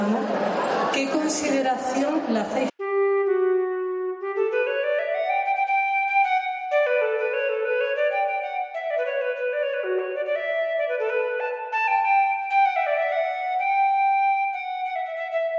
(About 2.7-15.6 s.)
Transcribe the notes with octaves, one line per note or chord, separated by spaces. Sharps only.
G4
F#4
G4
A4
B4
C#5
D5
E5
F#5
G5
G5
G5
G5
G5
F#5
D5
B4
A4
B4
C#5
A4
B4
C#5
D5
G5
G5
F#5
E5
D5
B4
C#5
B4
B4
D5
C#5
B4
F#4
C#5
D5
D5
E5
D5
B4
A4
B4
A5
A5
G5
G5
G5
F#5
E5
D5
E5
F#5
G5
F#5
F#5
E5
E5
E5
E5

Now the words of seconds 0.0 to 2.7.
¿no? ¿Qué consideración le hacéis